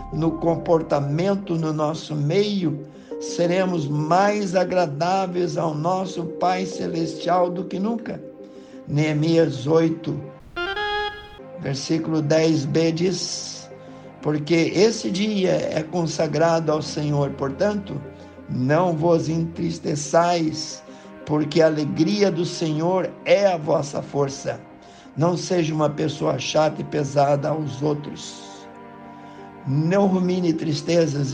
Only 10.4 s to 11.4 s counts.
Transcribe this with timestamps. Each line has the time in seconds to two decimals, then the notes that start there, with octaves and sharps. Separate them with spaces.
10.57 F4
10.66 G4
10.76 G#4